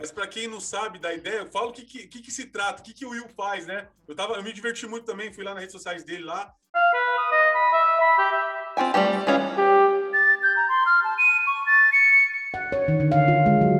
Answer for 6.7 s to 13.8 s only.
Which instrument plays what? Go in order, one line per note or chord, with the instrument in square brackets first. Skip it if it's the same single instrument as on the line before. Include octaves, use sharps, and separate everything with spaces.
[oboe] F5
B4
D#6
D#5
B5
E5
B5
G4
E5
[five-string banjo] C4 F4 G5 G#5
G3 A3 A#3 G4
E3 G#3 C#4 F4
[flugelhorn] G4
[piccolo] A6
G6
A#5
C6
F6
A5
D#7
C#6
A6
C#7
[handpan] F#5
C#5
D#3
D3
F5
F4
G#3
F#3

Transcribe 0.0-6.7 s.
mas para quem não sabe da ideia, fala o que, que, que, se trata, o que, que o Will faz, né? Eu, tava, eu me diverti muito também, fui lá nas redes sociais dele lá,